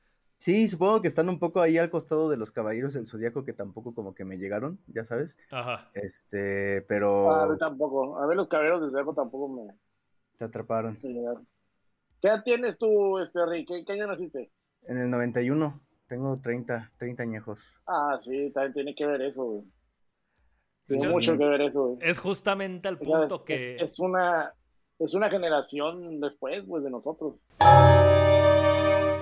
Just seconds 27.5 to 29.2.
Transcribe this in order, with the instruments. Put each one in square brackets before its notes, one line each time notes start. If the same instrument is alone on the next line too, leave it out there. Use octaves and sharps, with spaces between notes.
[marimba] F#2 C3 [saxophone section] G3 D#4 [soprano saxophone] D5 [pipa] G#5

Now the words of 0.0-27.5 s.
Sí, supongo que están un poco ahí al costado de los caballeros del zodiaco que tampoco como que me llegaron, ya sabes. Ajá. Este, pero. A ver, tampoco. A ver, los caballeros del zodiaco tampoco me. Te atraparon. ¿Qué edad tienes tú, este, Rick? ¿Qué, ¿Qué, año naciste? En el 91. Tengo 30, 30 añejos. Ah, sí, también tiene que ver eso, güey. Tiene mucho que ver eso, güey. Es justamente el punto que. Es, una. Es una generación después, pues, de nosotros.